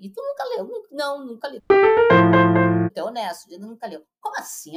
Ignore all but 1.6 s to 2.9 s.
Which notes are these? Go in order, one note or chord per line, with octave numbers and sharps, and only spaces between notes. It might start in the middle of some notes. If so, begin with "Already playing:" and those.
G4
A4
A#4
A2 F3 C5
C5
C5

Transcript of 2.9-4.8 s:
Tu é honesto, nunca leu. Como assim?